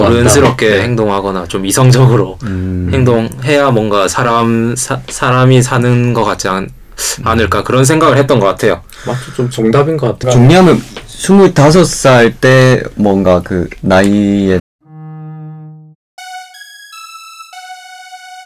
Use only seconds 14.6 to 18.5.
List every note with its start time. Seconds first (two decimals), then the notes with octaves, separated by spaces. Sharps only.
14.84 D#3
16.18 F#5
16.54 G#6
16.92 E6
17.53 F#5